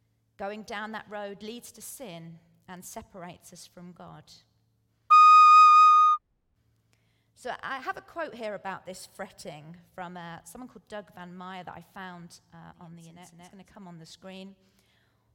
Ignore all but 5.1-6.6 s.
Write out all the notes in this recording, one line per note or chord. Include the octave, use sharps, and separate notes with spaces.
D#6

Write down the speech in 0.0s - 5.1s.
Going down that road leads to sin and separates us from God.